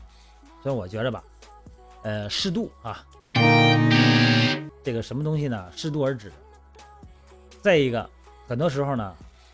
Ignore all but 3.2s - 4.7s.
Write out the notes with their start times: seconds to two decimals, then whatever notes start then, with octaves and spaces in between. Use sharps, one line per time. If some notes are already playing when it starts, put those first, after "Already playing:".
3.36 A#2 D3 A#3 D#4 G5
3.91 B3 G4 C#5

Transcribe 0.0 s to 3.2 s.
所以我觉着吧，呃，适度啊，